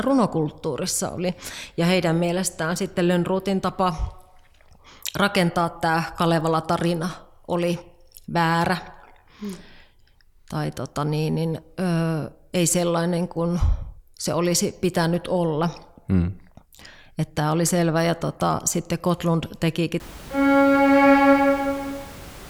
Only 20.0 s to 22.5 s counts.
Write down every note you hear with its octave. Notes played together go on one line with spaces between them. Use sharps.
C#4 C#5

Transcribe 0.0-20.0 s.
runokulttuurissa oli. Ja heidän mielestään sitten Lönnruutin tapa rakentaa tämä Kalevala-tarina oli väärä. Mm. Tai tota niin, niin, ö, ei sellainen kuin se olisi pitänyt olla. Mm. Että tämä oli selvä ja tota, sitten Kotlund tekikin